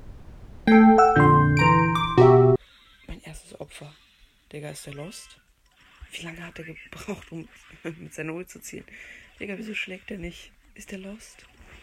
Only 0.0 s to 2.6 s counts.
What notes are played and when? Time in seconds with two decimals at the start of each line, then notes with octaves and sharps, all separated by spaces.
0.67 A3 A4 G5
0.98 F#5 E6
1.16 F2 A#2 D3 C6 G6
1.57 E3 A#5 D7
1.95 D6
2.18 B2 F#4 G4 E5